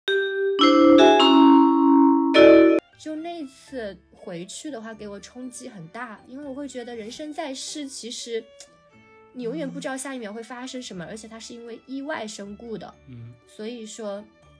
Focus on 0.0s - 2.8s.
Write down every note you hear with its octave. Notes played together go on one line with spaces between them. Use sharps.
G4
D4 E4 C5
F#4 G#4 E5 G#5
C#4 E4 A#5 C6
E4 F#4 A4 D5 D#5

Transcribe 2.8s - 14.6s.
就那次回去的话，给我冲击很大，因为我会觉得人生在世，其实你永远不知道下一秒会发生什么，而且它是因为意外身故的，嗯，所以说